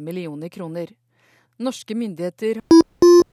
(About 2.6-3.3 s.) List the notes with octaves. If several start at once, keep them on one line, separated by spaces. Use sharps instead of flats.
E4
F4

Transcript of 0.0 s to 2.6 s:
millioner kroner. Norske myndigheter